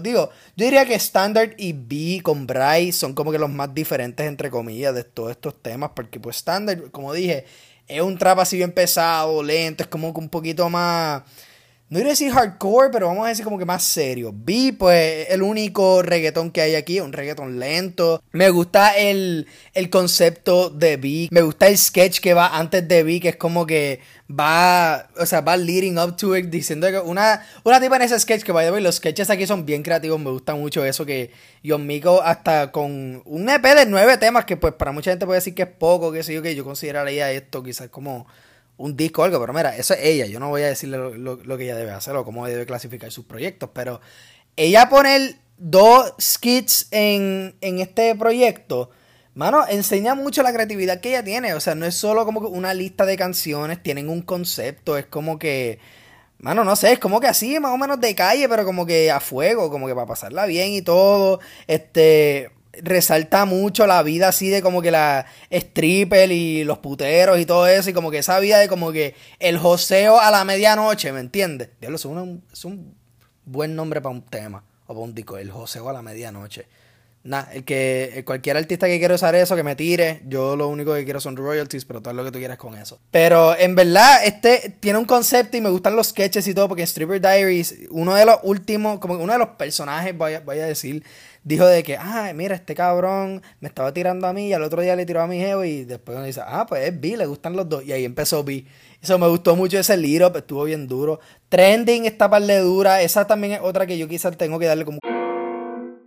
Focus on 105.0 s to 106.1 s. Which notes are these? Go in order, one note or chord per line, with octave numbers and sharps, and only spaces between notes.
A3 B3 F4 A#4